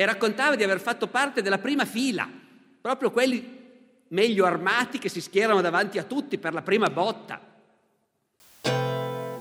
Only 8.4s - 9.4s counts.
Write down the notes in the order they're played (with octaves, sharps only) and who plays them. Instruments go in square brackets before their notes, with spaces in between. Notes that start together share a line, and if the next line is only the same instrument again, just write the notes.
[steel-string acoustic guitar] C3 F3 A3 B4 C#5 G5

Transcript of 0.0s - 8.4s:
raccontava di aver fatto parte della prima fila, proprio quelli meglio armati che si schierano davanti a tutti per la prima botta.